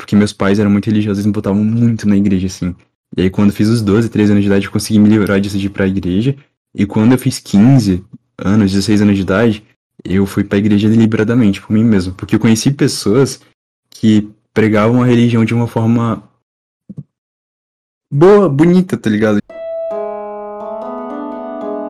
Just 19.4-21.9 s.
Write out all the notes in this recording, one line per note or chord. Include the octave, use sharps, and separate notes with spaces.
E5
G#3
A3
B3
F#5
D4
F#5
G#3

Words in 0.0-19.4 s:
Porque meus pais eram muito religiosos, eles me botavam muito na igreja, assim. E aí, quando eu fiz os 12, 13 anos de idade, eu consegui me livrar disso de ir pra igreja. E quando eu fiz 15, anos, 16 anos de idade, eu fui pra igreja deliberadamente, por mim mesmo. Porque eu conheci pessoas que pregavam a religião de uma forma boa, bonita, tá ligado?